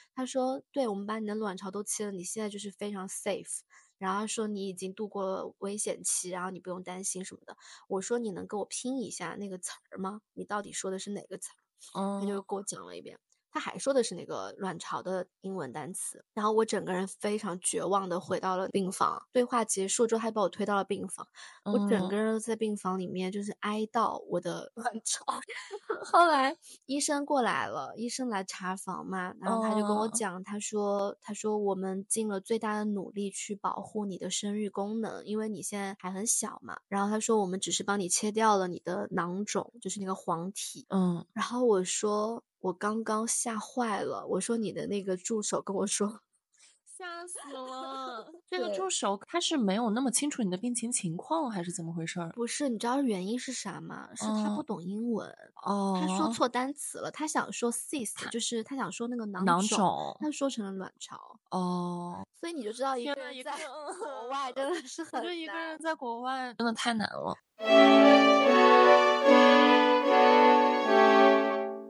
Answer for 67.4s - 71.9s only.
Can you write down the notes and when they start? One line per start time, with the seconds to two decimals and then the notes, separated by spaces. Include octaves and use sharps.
67.64 A3 C#4 G4 E5
68.04 D5
68.44 B3 F#4 A4 C#5
68.85 D5
69.24 B3 D4 A4 C#5
69.64 B4
70.04 B3 D4 F#4 A4 C#5
70.44 C#5
70.84 A3 C#4 G4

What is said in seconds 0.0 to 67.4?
他说，对，我们把你的卵巢都切了，你现在就是非常 safe。然后说你已经度过了危险期，然后你不用担心什么的。我说你能给我拼一下那个词儿吗？你到底说的是哪个词儿？他就给我讲了一遍。他还说的是那个卵巢的英文单词，然后我整个人非常绝望的回到了病房。对话结束之后，他把我推到了病房，我整个人都在病房里面就是哀悼我的卵巢。后来医生过来了，医生来查房嘛，然后他就跟我讲，他说，他说我们尽了最大的努力去保护你的生育功能，因为你现在还很小嘛。然后他说，我们只是帮你切掉了你的囊肿，就是那个黄体。嗯，然后我说。我刚刚吓坏了，我说你的那个助手跟我说。吓死了！这个助手他是没有那么清楚你的病情情况，还是怎么回事儿？不是，你知道原因是啥吗？是他不懂英文哦，他说错单词了。他想说 cyst，就是他想说那个囊囊肿，他说成了卵巢 哦。所以你就知道一个人在国外真的是很，就一个人在国外真的太难了。